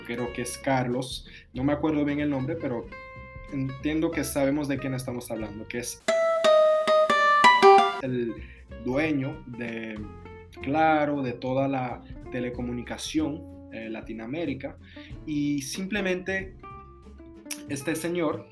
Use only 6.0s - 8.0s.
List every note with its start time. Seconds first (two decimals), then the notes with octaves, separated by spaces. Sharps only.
6.08 E5
6.44 D#5
6.87 D#5
7.10 D5
7.44 B5
7.62 G4
7.78 F5